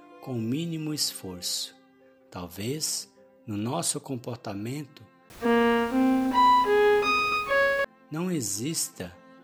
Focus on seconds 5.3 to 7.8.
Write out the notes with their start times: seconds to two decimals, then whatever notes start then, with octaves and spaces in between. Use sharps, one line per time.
5.42 A#3
5.92 C4
6.33 B5
6.66 G#4
7.04 D#6
7.48 C#5